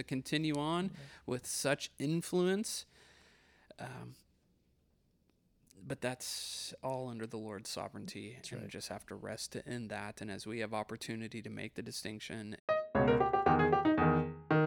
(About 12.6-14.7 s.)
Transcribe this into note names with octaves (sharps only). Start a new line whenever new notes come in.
D#5
C#2 B2 C#5
A#4
G4
G4
E2 D#3 G4
G#4
G4
D#4
E2 D#3
D#3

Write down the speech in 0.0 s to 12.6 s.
continue on with such influence. Um, but that's all under the Lord's sovereignty, That's and right. just have to rest in that. And as we have opportunity to make the distinction,